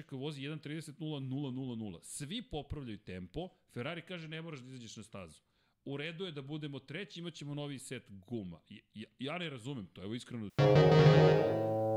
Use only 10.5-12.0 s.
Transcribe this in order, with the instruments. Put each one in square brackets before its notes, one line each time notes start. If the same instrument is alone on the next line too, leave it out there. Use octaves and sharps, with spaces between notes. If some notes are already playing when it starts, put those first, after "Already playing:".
[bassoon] G#2 [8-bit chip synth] C#3
[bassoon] F#2 [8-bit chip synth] D#3
[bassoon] G#2
[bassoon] F#2 [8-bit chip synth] D#3
[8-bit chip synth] C#3
[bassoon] G#2 [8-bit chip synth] D#3
[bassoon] F#2
G#2
A2